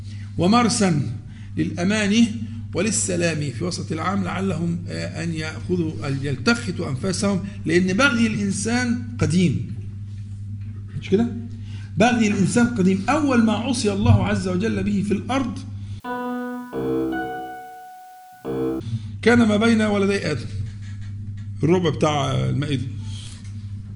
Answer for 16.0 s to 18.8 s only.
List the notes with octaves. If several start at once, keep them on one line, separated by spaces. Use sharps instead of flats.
B3
C2
F#5
C2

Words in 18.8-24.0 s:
كان ما بين ولدي آدم. الربع بتاع المائدة.